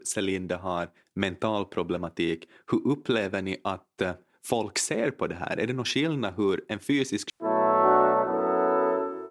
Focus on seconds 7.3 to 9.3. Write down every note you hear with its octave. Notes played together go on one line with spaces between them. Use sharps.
B2 F#3 A3 E4 A4
D4 F#4
F#2 F#3 B3 E4 A4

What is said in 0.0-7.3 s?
Celinda har mental problematik. Hur upplever ni att eh, folk ser på det här? Är det någon skillnad hur en fysisk